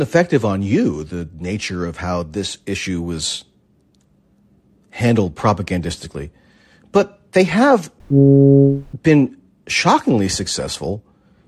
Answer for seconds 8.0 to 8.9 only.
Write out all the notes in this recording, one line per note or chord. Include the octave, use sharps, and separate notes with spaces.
C#3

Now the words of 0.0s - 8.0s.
effective on you, the nature of how this issue was handled propagandistically, but they have